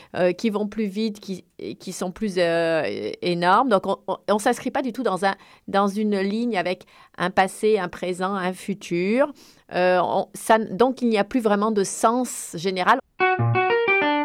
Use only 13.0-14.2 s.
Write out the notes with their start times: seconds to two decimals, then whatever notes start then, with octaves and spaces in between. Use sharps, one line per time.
13.20 F#4
13.39 A#2
13.55 F#4
13.70 A#4
13.88 G4
14.02 D4